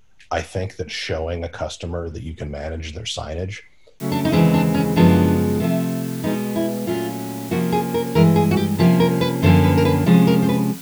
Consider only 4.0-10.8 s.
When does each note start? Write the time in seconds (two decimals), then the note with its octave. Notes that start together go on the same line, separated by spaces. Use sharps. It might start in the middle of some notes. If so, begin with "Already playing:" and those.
Already playing: C#3 F#3 A3 C#4
4.12 D4
4.25 D#4
4.32 D#2 C#3 E3 G#3 C4 D4
4.54 D4
4.74 C#4
4.96 F#2 C#3 F3 G#3 B3 D4
5.60 C3 F3 A3
6.23 B2 G#3 B3 D#4
6.56 E4
6.87 A#2 F#3 A3 C#4 F4
7.51 C3 F3 A#3 C#4 F#4
7.72 G#4
7.94 A#4
8.15 G2 E3 G#3 A#4
8.36 G#4
8.51 F#4
8.57 G4
8.79 C3 F3 A#3 C#4 G4
9.00 A#4
9.21 B4
9.42 F#2 D3 F3 A#3 C#4 C5
9.64 B4
9.77 A#4
9.85 B4
10.06 C3 F3 G#3 C#4
10.27 A#4
10.42 C5
10.49 B4